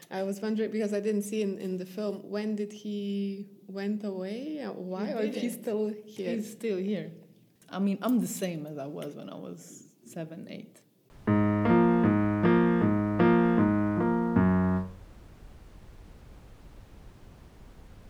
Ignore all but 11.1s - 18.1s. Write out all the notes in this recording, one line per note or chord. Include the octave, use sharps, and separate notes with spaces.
G#2
F3 A#3
G#2
F3 A#3
G#2
F3 A#3
G#2
F3 A#3
F#2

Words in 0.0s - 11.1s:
I was wondering because I didn't see in, in the film when did he went away or why He or he's still here. he's still here. I mean, I'm the same as I was when I was seven, eight.